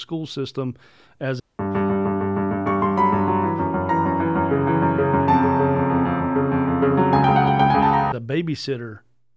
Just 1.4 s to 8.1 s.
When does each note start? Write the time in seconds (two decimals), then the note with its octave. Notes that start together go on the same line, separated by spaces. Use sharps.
1.59 G2
1.75 G2
1.90 G2
2.05 G2
2.21 G2
2.36 G2
2.51 G2
2.66 G2 C#6
2.82 G2 C6
2.97 F#3 B5
3.12 G2
3.28 F#3
3.43 E3
3.59 F#2
3.74 F#2
3.89 E3 A#5
4.05 F#2
4.20 E3
4.35 F#2
4.51 C#3
4.67 E3
4.82 F#2
4.98 C#3
5.13 F#2
5.28 F2 A5
5.43 C#3
5.59 C#3
5.75 F2
5.90 F2
6.05 F2
6.20 F2
6.35 C#3
6.51 F2
6.67 F2
6.82 C#3
6.97 F#3
7.13 C#2 G#5
7.24 C#2 G5
7.36 F#5
7.44 C#2 G5
7.59 C#2 G5
7.70 C#2 G#5
7.82 A5
7.93 A#5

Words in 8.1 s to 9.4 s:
a babysitter